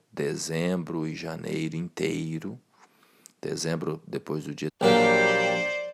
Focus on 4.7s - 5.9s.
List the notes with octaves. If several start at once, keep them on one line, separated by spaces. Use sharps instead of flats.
A#1 F#3 G3 A#3 G4 C5 D5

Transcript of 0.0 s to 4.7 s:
dezembro e janeiro inteiro, dezembro depois do dia